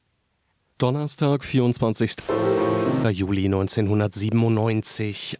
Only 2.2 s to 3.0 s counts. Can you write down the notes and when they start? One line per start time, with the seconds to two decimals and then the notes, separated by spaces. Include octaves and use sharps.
2.29 A2 F3 A4 C5
2.43 G4 A#4
2.57 A2 F3
2.85 C3 D#3